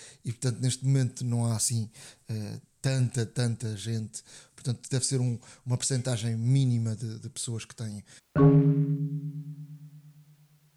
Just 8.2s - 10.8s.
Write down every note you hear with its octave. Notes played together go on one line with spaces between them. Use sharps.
D3 D#3 C#4 G#4